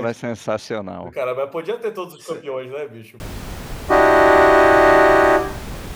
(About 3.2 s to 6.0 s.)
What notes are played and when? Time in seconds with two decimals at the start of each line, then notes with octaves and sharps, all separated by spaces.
3.90 D4 E4 F#4 G4 D#5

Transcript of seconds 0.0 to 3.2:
Ela é sensacional. Cara, mas podia ter todos os campeões, né, bicho?